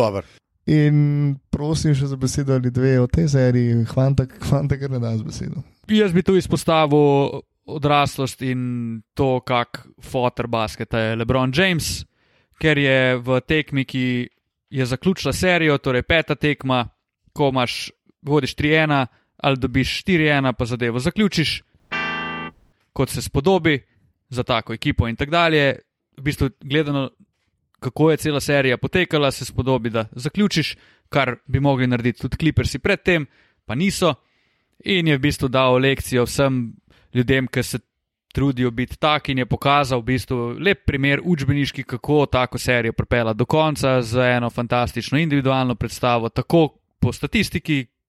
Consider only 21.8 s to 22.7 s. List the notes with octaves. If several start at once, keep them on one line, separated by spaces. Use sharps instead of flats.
E2 A3 G4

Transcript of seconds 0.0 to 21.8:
dobro. In prosim še za besedo ali dve o tej seriji, hvanta, hvanta kar ne da z besedo. Jaz bi tu izpostavil odraslost in to, kak fotor basketa je LeBron James, ker je v tekmi, ki je zaključila serijo, torej peta tekma, ko imaš, vodiš 3-1 ali dobiš 4-1, pa zadevo zaključiš,